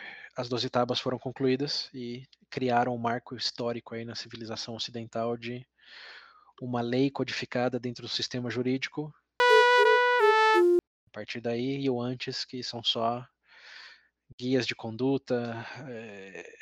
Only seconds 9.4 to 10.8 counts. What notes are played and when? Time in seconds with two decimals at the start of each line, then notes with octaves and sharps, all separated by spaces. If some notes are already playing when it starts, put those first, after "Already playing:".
Already playing: B4
9.49 A4
9.78 G#4
9.84 A4 B4
10.20 G#4 A4
10.54 F4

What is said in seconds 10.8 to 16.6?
a partir daí, e o antes, que são só guias de conduta, é,